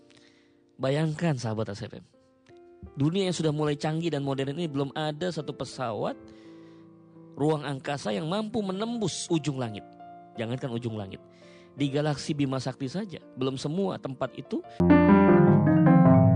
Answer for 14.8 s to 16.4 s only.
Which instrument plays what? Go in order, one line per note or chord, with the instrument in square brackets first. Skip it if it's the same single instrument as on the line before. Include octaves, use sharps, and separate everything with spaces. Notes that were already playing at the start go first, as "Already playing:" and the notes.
Already playing: [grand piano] F2
D4
G3
[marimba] D#3 [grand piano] F3
[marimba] D3
[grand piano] G#2 [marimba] G#3
[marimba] F3 [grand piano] D#4
[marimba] D#3
[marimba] F3 [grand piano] C4
[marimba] G#2 [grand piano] C3
[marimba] A#2